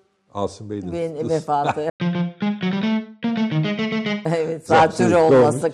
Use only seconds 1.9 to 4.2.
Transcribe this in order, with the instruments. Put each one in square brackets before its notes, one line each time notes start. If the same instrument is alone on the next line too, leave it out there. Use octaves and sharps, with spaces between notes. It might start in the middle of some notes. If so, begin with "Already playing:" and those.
[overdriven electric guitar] F3
F3
G#3
F#3
G3
A3
A#3
A3
D#3
G#3
A3
A3
G#3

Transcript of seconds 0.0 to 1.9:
Asım Bey de Ben, vefatı,